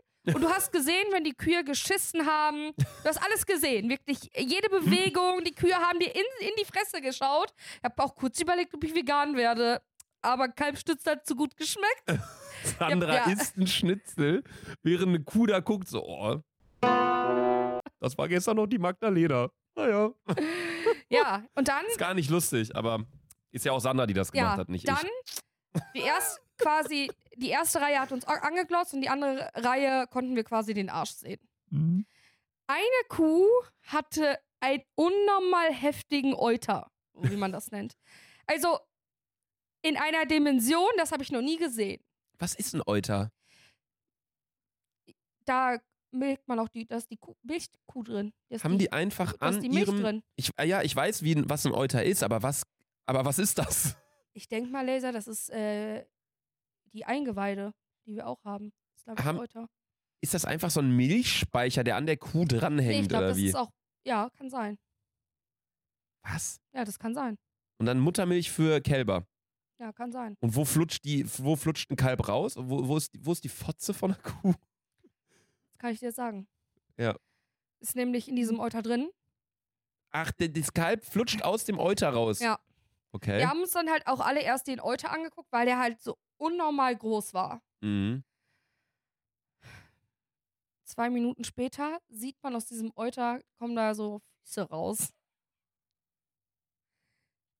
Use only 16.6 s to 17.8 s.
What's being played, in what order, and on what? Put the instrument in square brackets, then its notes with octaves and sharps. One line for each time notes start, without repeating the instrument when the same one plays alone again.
[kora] B3 F4
[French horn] B2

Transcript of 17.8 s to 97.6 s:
das war gestern noch die Magdalena. Naja. Ja, und dann Ist gar nicht lustig, aber ist ja auch Sandra, die das gemacht ja, hat, nicht dann ich. die erst quasi die erste Reihe hat uns angeglotzt und die andere Reihe konnten wir quasi den Arsch sehen. Mhm. Eine Kuh hatte einen unnormal heftigen Euter, wie man das nennt. Also in einer Dimension, das habe ich noch nie gesehen. Was ist ein Euter? Da milkt man auch die, da ist die Kuh, Milchkuh drin. Da ist Haben die einfach da ist an die Milch ihrem. drin. Ich, äh, ja, ich weiß, wie, was ein Euter ist, aber was, aber was ist das? Ich denke mal, Laser, das ist äh, die Eingeweide, die wir auch haben. Haben-. Ist das einfach so ein Milchspeicher, der an der Kuh Nee, dranhängt ich glaube, oder das wie? ist auch. Ja, kann sein. Was? Ja, das kann sein. Und dann Muttermilch für Kälber. Ja, kann sein. Und wo flutscht die, wo flutscht ein Kalb raus? Wo, wo, ist, die, wo ist die Fotze von der Kuh? Das kann ich dir jetzt sagen. Ja. Ist nämlich in diesem Euter drin. Ach, das Kalb flutscht aus dem Euter raus. Ja. Okay. Wir haben uns dann halt auch alle erst den Euter angeguckt, weil der halt so unnormal groß war. Mhm. Zwei Minuten später sieht man aus diesem Euter, kommen da so Füße raus.